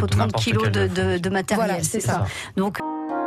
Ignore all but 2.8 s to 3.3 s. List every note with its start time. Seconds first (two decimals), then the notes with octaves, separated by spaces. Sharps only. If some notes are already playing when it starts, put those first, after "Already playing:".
Already playing: D#3 C4 D#4
3.09 C#4 F4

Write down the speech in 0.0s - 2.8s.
souhaite 30 n'importe kilos de, de, de matériel. Voilà, c'est ça. Donc